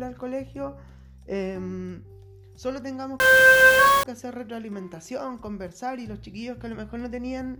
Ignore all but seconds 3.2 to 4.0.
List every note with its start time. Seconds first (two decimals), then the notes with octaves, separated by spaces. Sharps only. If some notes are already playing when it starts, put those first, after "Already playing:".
Already playing: C5
3.79 C#5